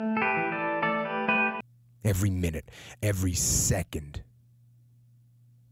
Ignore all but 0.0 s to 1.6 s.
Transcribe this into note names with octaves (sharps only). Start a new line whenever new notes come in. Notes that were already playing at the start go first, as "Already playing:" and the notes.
Already playing: A3
A4
G4 B4
E3
A4 D5
A3 A4 D5
G4 B4
A3 G4 B4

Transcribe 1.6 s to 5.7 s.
every minute, every second,